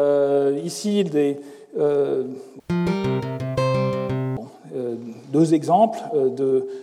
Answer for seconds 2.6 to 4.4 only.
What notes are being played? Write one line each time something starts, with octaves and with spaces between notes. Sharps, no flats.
F3
G3 A#4
C3
C3
C3
C3 C5
G3
C3
C3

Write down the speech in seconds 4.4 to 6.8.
euh, deux exemples euh, de,